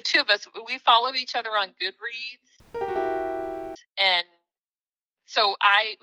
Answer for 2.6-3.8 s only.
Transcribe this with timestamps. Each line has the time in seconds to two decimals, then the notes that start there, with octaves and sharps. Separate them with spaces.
2.74 A#4
2.81 G4
2.88 F#4
2.95 E4 G4